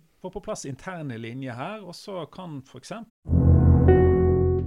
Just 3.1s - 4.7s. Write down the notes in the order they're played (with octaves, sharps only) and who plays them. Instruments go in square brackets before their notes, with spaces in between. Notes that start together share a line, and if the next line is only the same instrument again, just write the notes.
[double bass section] F1 E2
[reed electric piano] F#4